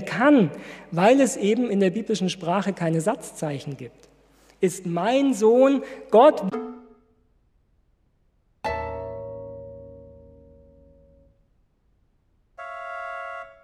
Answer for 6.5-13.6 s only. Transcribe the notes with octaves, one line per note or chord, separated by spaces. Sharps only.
A#3 B3 G#4 A4
A1 D#2 C#4 A#4 C#5 E5 A5
C#5 E5 F5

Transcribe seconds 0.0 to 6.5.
kann, weil es eben in der biblischen Sprache keine Satzzeichen gibt, ist mein Sohn, Gott